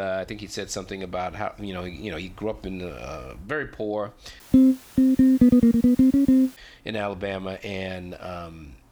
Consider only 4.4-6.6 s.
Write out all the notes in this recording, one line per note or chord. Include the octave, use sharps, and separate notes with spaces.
C4
C4
C4
B3
B3
A#3
A#3
B3
C4
C#4
C4